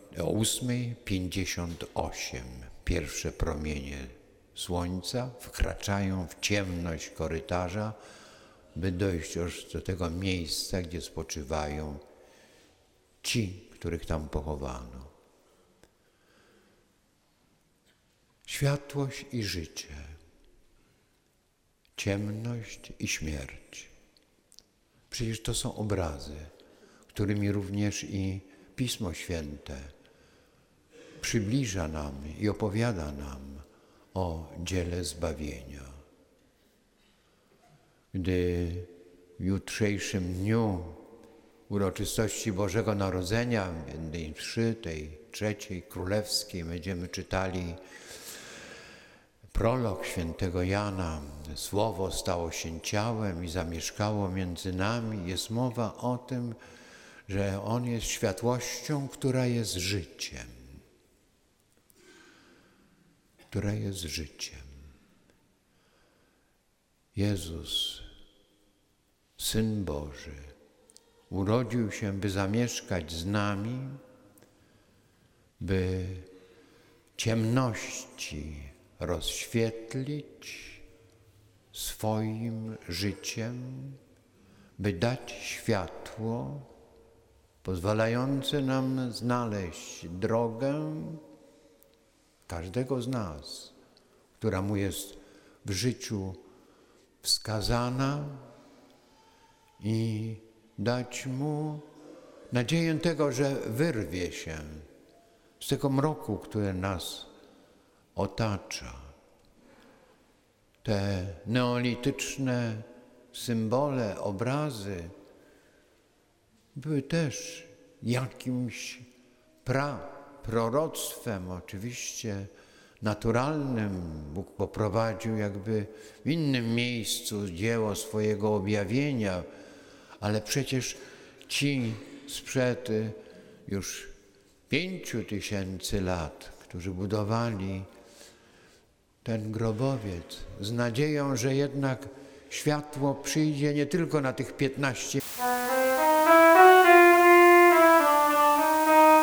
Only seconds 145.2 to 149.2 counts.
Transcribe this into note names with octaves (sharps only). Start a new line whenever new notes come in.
B3
C4
D#4
E4
F#4
F4
F4
E4
D4
D4
D#4
D#4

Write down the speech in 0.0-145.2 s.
8.58 pierwsze promienie słońca wkraczają w ciemność korytarza, by dojść już do tego miejsca, gdzie spoczywają ci, których tam pochowano. Światłość i życie, ciemność i śmierć. Przecież to są obrazy, którymi również i Pismo Święte przybliża nam i opowiada nam o dziele zbawienia. Gdy w jutrzejszym dniu uroczystości Bożego Narodzenia, jednej trzy, tej trzeciej królewskiej, będziemy czytali prolog świętego Jana. Słowo stało się ciałem i zamieszkało między nami. Jest mowa o tym, że On jest światłością, która jest życiem. Która jest życiem. Jezus, Syn Boży, urodził się, by zamieszkać z nami, by ciemności rozświetlić swoim życiem, by dać światło pozwalające nam znaleźć drogę każdego z nas, która mu jest w życiu wskazana i dać mu nadzieję tego, że wyrwie się z tego mroku, który nas otacza. Te neolityczne symbole, obrazy były też jakimś pra, proroctwem, oczywiście naturalnym. Bóg poprowadził jakby w innym miejscu dzieło swojego objawienia, ale przecież ci sprzed już pięciu tysięcy lat, którzy budowali ten grobowiec z nadzieją, że jednak światło przyjdzie nie tylko na tych 15